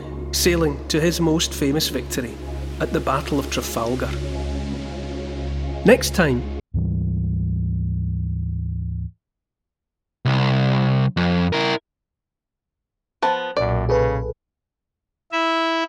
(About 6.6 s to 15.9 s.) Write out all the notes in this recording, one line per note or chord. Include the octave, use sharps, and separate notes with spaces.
D2 G#2 E3 G3
C2
F2
E4 A#4
F3 B3 A5
B1 F#2 A#2 D5
C#3 G#4 A4 B4
E4 E5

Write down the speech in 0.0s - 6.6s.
sailing to his most famous victory at the Battle of Trafalgar. Next time,